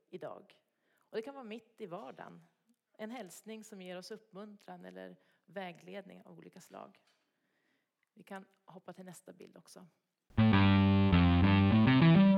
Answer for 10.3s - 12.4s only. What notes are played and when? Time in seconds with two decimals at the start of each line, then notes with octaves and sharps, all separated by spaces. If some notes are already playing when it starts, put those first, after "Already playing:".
10.38 A2
10.53 G2
11.12 F2
11.42 G2
11.72 A2
11.87 C3
12.02 E3
12.16 G3